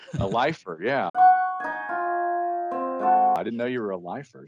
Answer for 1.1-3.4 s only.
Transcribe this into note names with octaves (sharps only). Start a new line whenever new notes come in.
F#5 C#6
D#4 G#5
F4
C4
G#3 F#4 A4